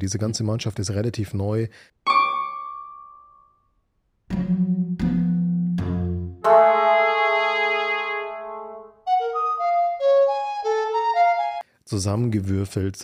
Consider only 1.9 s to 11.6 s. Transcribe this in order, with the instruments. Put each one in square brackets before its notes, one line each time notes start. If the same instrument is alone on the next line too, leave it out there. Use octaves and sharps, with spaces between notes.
[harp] C#6 D6
[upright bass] F3 F#3
F3 B3
F2
[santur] G#3 A3 [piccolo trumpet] G#4
[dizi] F#5
A#4
D#6
F5
C#5
G#5
A4
A#5
F5
G#5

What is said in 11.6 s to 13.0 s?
zusammengewürfelt.